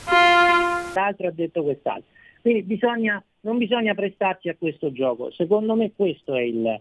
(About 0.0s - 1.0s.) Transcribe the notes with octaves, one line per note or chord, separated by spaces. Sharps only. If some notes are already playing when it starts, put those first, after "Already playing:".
F4